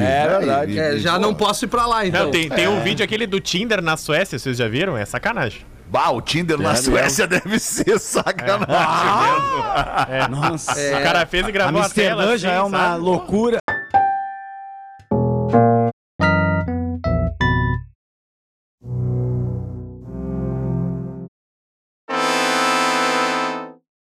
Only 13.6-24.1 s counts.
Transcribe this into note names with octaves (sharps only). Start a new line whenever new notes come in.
A6
G5
E1
A#2
F#2 E3 D#5 A#5 F6 B6
F2 B3
A#1 E2 E5
G#1 F2 B2 B5 A6
B1 F#2 B2
C2 C3 F3
E3 B3 C4 D#4 A4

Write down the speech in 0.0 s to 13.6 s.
É né? verdade. E- É, já pô, não posso ir pra lá, então. Não, tem, tem um vídeo aquele do Tinder na Suécia, vocês já viram? É sacanagem. Bah, o Tinder na Suécia deve ser sacanagem mesmo. Nossa. O cara fez e A gravou a, tela. Amsterdã já assim, é uma sabe? loucura.